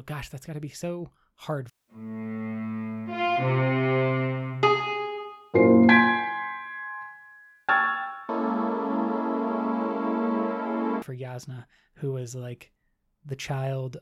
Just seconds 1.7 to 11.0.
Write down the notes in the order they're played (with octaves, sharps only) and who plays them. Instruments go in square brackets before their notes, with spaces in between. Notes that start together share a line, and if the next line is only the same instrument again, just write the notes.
[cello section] A2
F4
C3
[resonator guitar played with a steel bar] G#4
[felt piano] F#2 A#2 E4 F4 C5 C7
G#5 C6 G6 G#6 B6 D7
G5 C#6 E6 F6 G#6 A6
[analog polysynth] G#3 A#3 C#4 E4 A4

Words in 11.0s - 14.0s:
for Jasnah, who is like the child